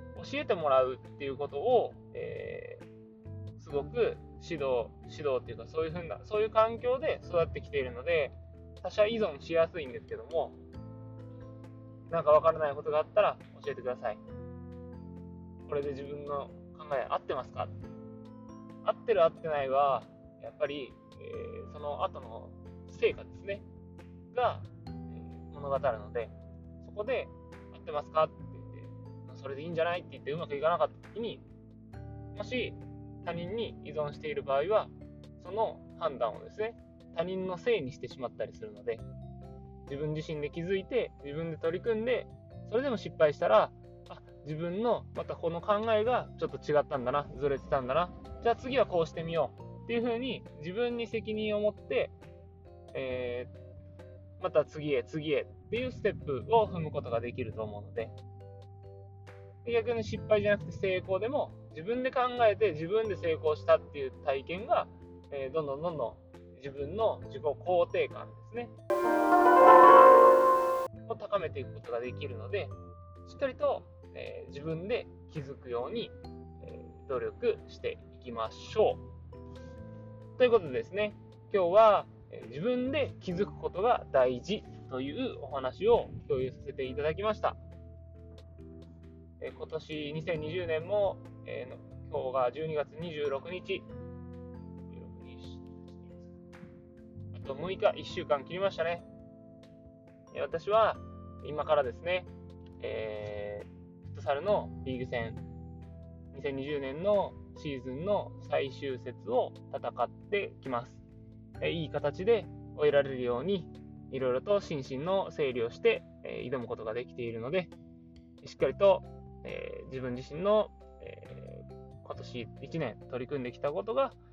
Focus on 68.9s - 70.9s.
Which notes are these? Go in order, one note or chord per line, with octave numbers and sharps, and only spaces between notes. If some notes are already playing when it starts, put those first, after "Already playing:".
Already playing: G3 F4 G4
A#3 D#4
F4
B4
F#3 B3 D4 F4 C5
A4 B4
C#5
A#4 C5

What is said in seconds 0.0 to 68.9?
教えてもらうっていうことを、えー、すごく指導、指導っていうかそういうふうな、そういう環境で育ってきているので、他者依存しやすいんですけども、なんかわからないことがあったら教えてください。これで自分の考え合ってますか？合ってる合ってないは、やっぱり、えー、その後の成果ですね、が、えー、物語るので、そこで合ってますか？それでいいんじゃない？って言ってうまくいかなかった時に、もし他人に依存している場合は、その判断をですね、他人のせいにしてしまったりするので、自分自身で気づいて、自分で取り組んで、それでも失敗したら、あ、自分のまたこの考えがちょっと違ったんだな、ずれてたんだな、じゃあ次はこうしてみようっていう風に自分に責任を持って、えー、また次へ次へっていうステップを踏むことができると思うので、逆に失敗じゃなくて成功でも自分で考えて自分で成功したっていう体験が、えー、どんどんどんどん自分の自己肯定感ですね、